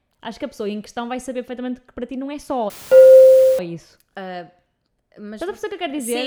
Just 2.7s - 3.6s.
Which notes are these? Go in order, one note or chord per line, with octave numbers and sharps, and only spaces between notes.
C5